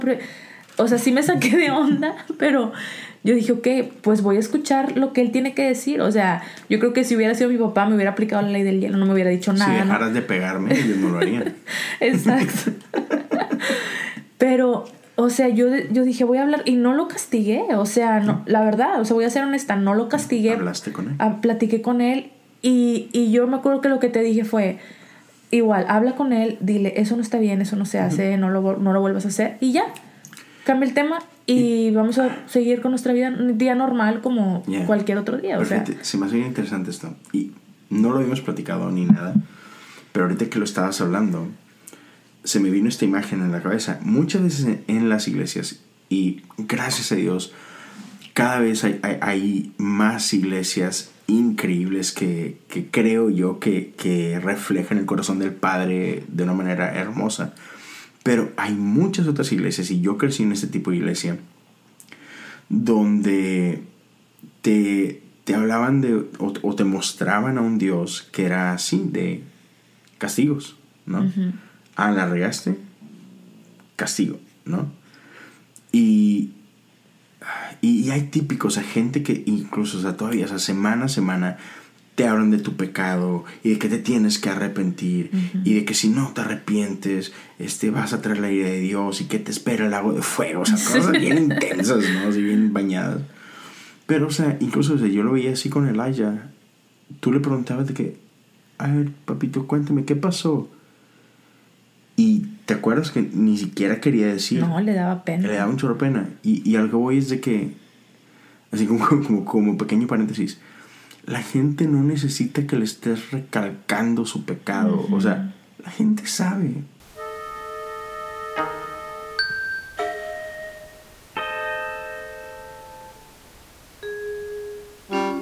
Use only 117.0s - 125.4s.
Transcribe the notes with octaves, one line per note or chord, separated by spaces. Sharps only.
A4 D#5
D#3 D#4 G#4
G6
G#4 D#5 F5 E6
A4 C5 D#5
G#4
G3 C#4 F4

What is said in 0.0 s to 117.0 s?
Pero, o sea, sí me saqué de onda, pero yo dije, ok, pues voy a escuchar lo que él tiene que decir. O sea, yo creo que si hubiera sido mi papá, me hubiera aplicado la ley del hielo, no me hubiera dicho nada. Si dejaras de pegarme, yo no lo haría. Exacto. pero o sea, yo, yo dije, voy a hablar y no lo castigué. O sea, no, la verdad, o sea, voy a ser honesta, no lo castigué. ¿Hablaste con él? Ah, platiqué con él y, y, yo me acuerdo que lo que te dije fue, igual, habla con él, dile, eso no está bien, eso no se hace, no, lo, no lo vuelvas a hacer y ya, cambia el tema y, vamos a seguir con nuestra vida, un día normal como cualquier otro día. O sea. se me hace bien interesante esto y no lo habíamos platicado ni nada, pero ahorita que lo estabas hablando se me vino esta imagen en la cabeza. Muchas veces en, las iglesias, y gracias a Dios, cada vez hay, más iglesias increíbles que, creo yo que, que, reflejan el corazón del Padre de una manera hermosa. Pero hay muchas otras iglesias, y yo crecí en este tipo de iglesia, donde te, te hablaban de, o, te mostraban a un Dios que era así, de castigos, ¿no? Ah, la regaste, castigo, ¿no? Y, y, hay típicos, o sea, gente que incluso, o sea, todavía, o sea, semana a semana te hablan de tu pecado y de que te tienes que arrepentir y de que si no te arrepientes, este, vas a traer la ira de Dios y que te espera el agua de fuego, o sea, cosas bien intensas, ¿no? Así bien bañadas. Pero, o sea, incluso o sea, yo lo veía así con Elijah. Tú le preguntabas de que, a ver, papito, cuéntame, ¿qué pasó? Y te acuerdas que ni siquiera quería decir. No, le daba pena. Le daba un chorro pena. Y, y algo voy es de que, así como, como, como pequeño paréntesis, la gente no necesita que le estés recalcando su pecado. O sea, la gente sabe.